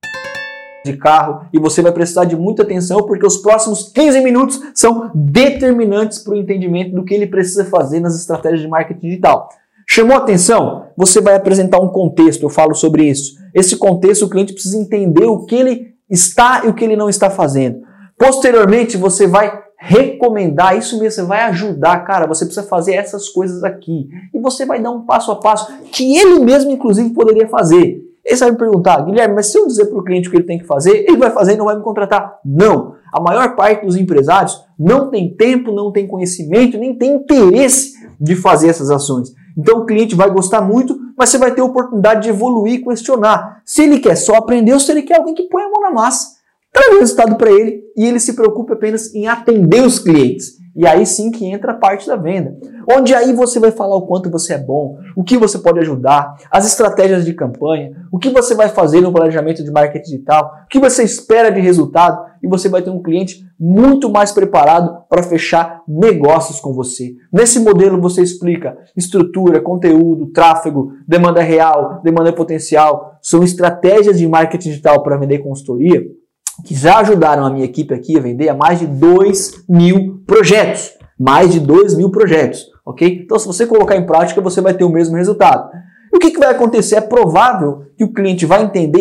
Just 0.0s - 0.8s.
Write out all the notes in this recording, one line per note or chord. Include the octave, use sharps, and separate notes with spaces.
A5
C5
C#5
A5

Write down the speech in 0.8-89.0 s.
de carro, e você vai precisar de muita atenção porque os próximos 15 minutos são determinantes para o entendimento do que ele precisa fazer nas estratégias de marketing digital. Chamou atenção? Você vai apresentar um contexto, eu falo sobre isso. Esse contexto o cliente precisa entender o que ele está e o que ele não está fazendo. Posteriormente, você vai recomendar, isso mesmo, você vai ajudar, cara, você precisa fazer essas coisas aqui. E você vai dar um passo a passo que ele mesmo, inclusive, poderia fazer. Ele vai me perguntar, Guilherme, mas se eu dizer para o cliente o que ele tem que fazer, ele vai fazer e não vai me contratar. Não. A maior parte dos empresários não tem tempo, não tem conhecimento, nem tem interesse de fazer essas ações. Então o cliente vai gostar muito, mas você vai ter a oportunidade de evoluir e questionar se ele quer só aprender ou se ele quer alguém que põe a mão na massa. Traga o resultado para ele e ele se preocupe apenas em atender os clientes. E aí sim que entra a parte da venda. Onde aí você vai falar o quanto você é bom, o que você pode ajudar, as estratégias de campanha, o que você vai fazer no planejamento de marketing digital, o que você espera de resultado e você vai ter um cliente muito mais preparado para fechar negócios com você. Nesse modelo você explica estrutura, conteúdo, tráfego, demanda real, demanda potencial, são estratégias de marketing digital para vender consultoria que já ajudaram a minha equipe aqui a vender a mais de 2 mil projetos. Mais de 2 mil projetos, ok? Então, se você colocar em prática, você vai ter o mesmo resultado. E o que, que vai acontecer? É provável que o cliente vai entender